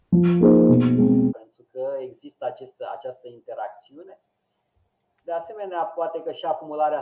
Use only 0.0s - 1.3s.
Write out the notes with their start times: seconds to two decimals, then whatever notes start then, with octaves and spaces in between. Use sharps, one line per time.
0.12 F3
0.40 A#3 D#4 G#4 C5
0.69 B2
0.98 G#3 C4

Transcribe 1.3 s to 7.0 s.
pentru că există această, această interacțiune. De asemenea, poate că și acumularea